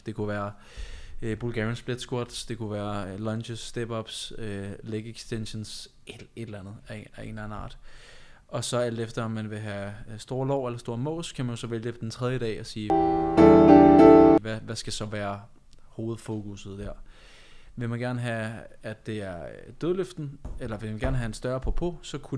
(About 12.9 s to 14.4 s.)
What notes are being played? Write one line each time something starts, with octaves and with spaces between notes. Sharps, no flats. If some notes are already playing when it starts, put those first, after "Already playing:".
Already playing: E2 E4 G4
E2 D3 G3 E4 A4
D4 G4
E4 A4